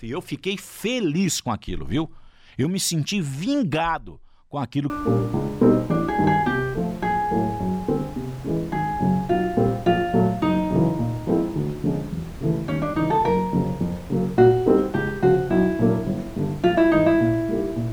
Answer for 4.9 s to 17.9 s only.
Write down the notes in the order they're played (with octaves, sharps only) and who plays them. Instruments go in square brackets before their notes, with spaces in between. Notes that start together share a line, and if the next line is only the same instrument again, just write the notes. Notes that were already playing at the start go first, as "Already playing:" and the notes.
Already playing: [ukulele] D4
[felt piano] A#2 G3 A#3 C#4
C#2
B2 G3 C4 D#4
[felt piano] A1 [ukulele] D4
[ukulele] G#4
[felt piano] G2 D#3
[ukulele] G#4
[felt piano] C3 [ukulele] G4
[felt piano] F3 A3
[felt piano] A#1 [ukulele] G#4
[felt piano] A2 F#3 A#3
F#2
D3 G3 C4
C3
E3 G#3 C#4
[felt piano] G#1 [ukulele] G#4
[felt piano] F#2 C#3 F#3
[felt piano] B1 [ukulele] F4
[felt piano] A#2 G3 C4
[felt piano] A#1 [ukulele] F4
[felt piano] A#2 F#3 A3
[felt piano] F#1 [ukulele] D#4
[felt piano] F#2 C#3 E3
A#2
F3 G#3 C4 E4
D2
D3 F3 G#3 C#4
E1
D#2 C#3 E3 A3
[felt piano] D#2 [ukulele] C#4
[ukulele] D4
[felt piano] C#3 E3 [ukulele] D#4
[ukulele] A4
[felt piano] F#1 [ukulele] A#4
[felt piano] F2 C#3 F#3
F2
C#3 F#3 A#3
[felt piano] A#2 [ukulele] F#4
[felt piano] G3 C4 D#4 G4
[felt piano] C#2 [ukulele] G4
[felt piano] C#3 F3 [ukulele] F#4
[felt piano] B1 [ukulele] E4
[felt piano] A#2 F#3 A#3 D4
G1
G2 D3
[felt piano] A#1 [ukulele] F4
[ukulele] E4
[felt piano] G#2 E3 [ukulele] D#4
[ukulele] E4
[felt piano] A#2
G3 A#3 D#4 G4
A#2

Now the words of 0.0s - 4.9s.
eu fiquei feliz com aquilo, viu? Eu me senti vingado com aquilo